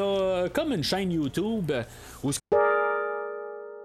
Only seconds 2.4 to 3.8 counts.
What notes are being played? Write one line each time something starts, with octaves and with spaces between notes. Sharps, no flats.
G#4 A#4 D5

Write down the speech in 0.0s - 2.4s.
a comme une chaîne YouTube où ce